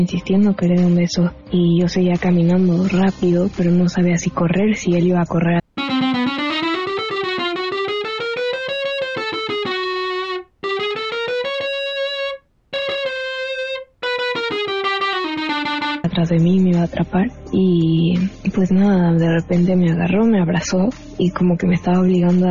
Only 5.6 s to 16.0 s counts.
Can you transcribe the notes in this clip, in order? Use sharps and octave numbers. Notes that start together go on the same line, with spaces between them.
C#4
C4
C4
B3
C#4
D4
D#4
E4
F#4
G4
A4
G4
F#4
F4
F#4
G4
G#4
A4
A#4
B4
C5
C#5
C#5
C5
A4
A4
G#4
F#4
G4
G#4
A4
A#4
B4
C#5
C#5
C#5
C#5
C5
B4
B4
A#4
G#4
G4
G4
G4
F#4
D#4
D#4
D4
D4
D4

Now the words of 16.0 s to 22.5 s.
atrás de mí me iba a atrapar. Y pues nada, de repente me agarró, me abrazó y como que me estaba obligando a